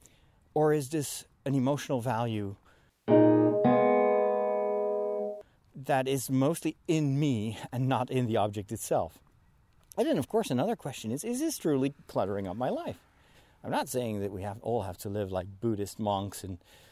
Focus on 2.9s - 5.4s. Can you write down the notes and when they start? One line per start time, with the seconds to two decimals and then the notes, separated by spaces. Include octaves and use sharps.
3.08 A#2 G#3 D#4 G#4 D#5
3.64 G#3 A#3 B3